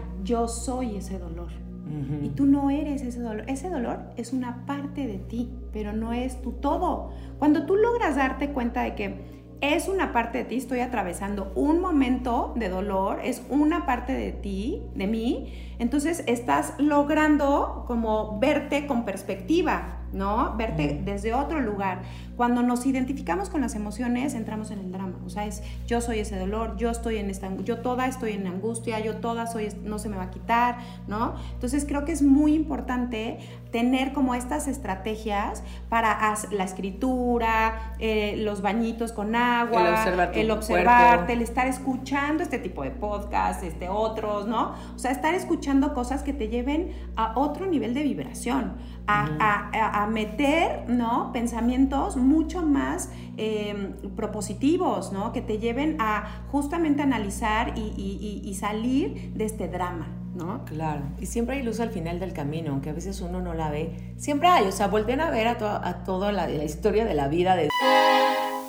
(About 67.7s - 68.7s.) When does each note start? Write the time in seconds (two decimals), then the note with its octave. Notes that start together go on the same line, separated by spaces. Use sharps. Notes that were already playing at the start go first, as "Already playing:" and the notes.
Already playing: B5
67.80 C4 D#4 G#4